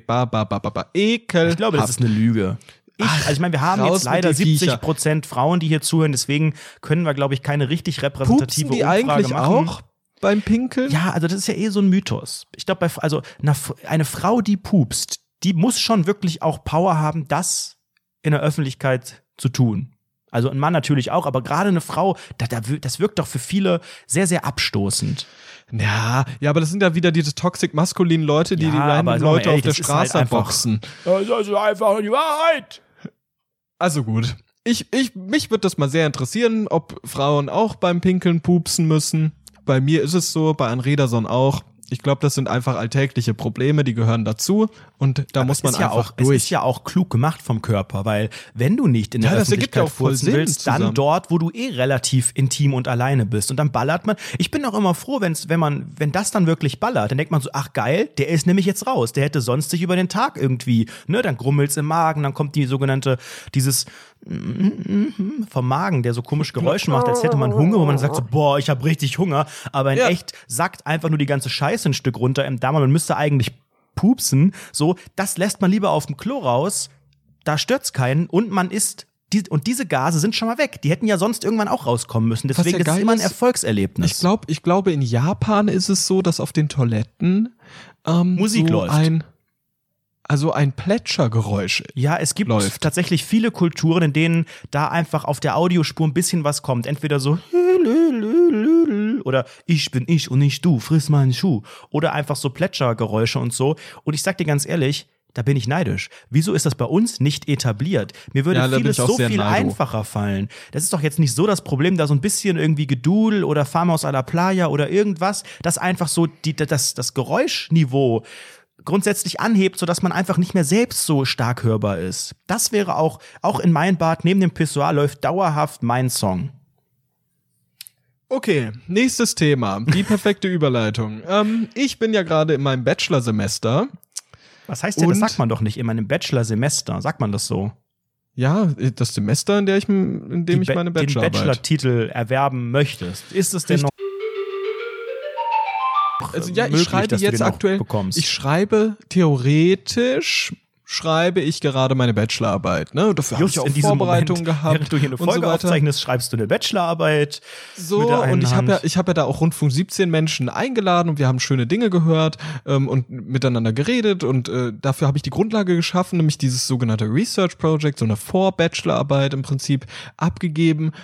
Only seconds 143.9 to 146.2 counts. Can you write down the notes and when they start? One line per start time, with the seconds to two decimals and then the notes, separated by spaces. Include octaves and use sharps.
143.98 G4
144.20 A4
144.35 G4
144.49 G4
144.64 A4
144.78 A#4
145.07 C5
145.22 D5
145.36 A#5
145.51 A5
145.65 G5
145.79 C6
145.94 D6